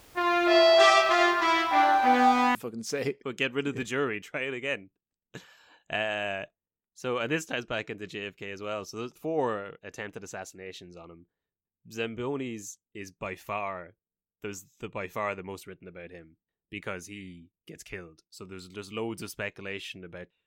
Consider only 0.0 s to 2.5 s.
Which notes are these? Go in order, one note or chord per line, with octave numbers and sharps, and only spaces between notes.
F4
E5
G4
F4
E4
D4 G5
B3